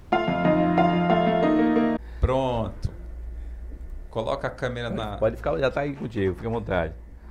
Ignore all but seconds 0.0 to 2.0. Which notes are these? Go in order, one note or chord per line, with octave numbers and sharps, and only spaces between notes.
A3 F4 F5
F2
F2 D#4 D#5
F3
F3 F4 F5
F3
A3 F4 F5
A3
A#3 D#4 D#5
A#3
A#3